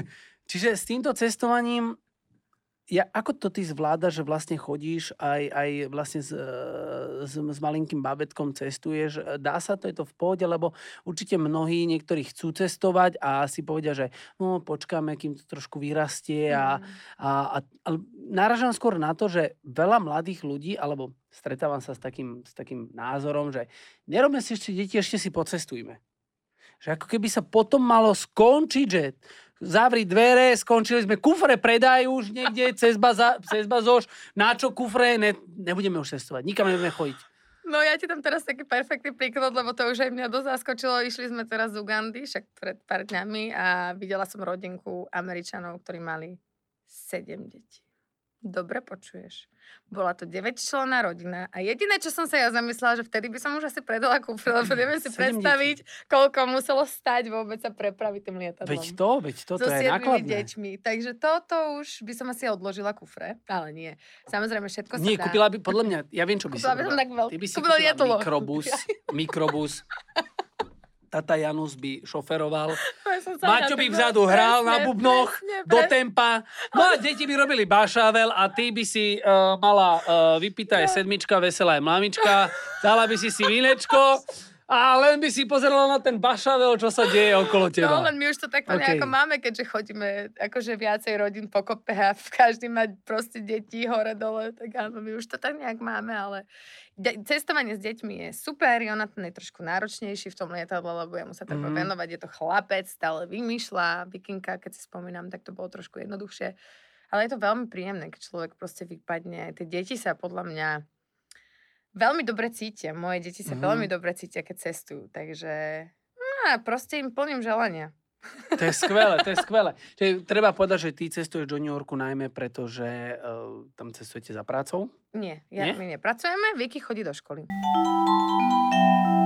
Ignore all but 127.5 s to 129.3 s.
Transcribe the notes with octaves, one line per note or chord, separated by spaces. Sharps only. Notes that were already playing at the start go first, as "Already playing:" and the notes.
Already playing: G3
F#5 A5
E4
G5 B5
G3 A5 C6
A5
G5 B5
B3
G5 B5
F#3 E5 G5
E4